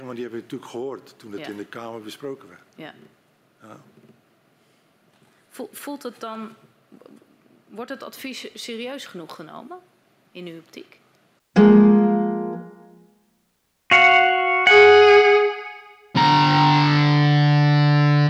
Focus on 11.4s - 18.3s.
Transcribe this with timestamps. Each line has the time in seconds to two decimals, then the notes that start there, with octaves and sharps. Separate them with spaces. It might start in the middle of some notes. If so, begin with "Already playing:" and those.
11.56 F3 G#3 A#3
13.91 F#4 F5 F#5
14.67 G#4 F#5
16.16 D3 A#5